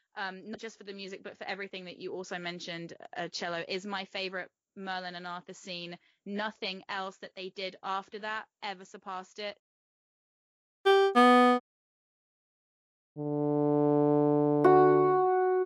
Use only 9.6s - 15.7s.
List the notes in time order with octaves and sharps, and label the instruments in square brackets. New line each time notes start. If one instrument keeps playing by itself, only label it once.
[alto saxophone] G4
B3
[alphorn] D3
[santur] F#4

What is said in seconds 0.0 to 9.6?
um, not just for the music but for everything that you also mentioned uh, cello is my favorite Merlin and Arthur scene. Nothing else that they did after that ever surpassed it.